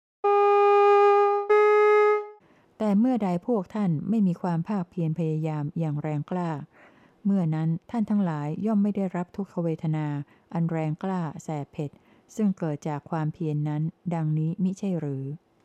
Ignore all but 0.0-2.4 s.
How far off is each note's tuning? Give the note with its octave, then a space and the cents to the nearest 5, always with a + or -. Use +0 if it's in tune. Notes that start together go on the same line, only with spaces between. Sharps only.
G#4 -35
G#4 +20